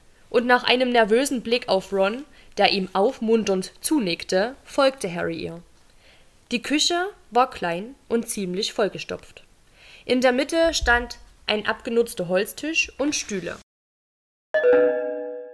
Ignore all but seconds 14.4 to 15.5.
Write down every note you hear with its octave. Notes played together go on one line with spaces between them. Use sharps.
D#5
B4
D4